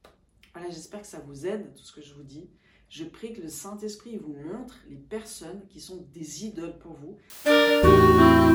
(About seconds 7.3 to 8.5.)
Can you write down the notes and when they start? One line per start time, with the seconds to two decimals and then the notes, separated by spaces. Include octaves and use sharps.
7.46 D4 A#4 D5
7.83 E2 A2 D#4 F#4 G4
8.16 C4 E4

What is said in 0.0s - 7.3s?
Voilà, j'espère que ça vous aide, tout ce que je vous dis. Je prie que le Saint-Esprit vous montre les personnes qui sont des idoles pour vous,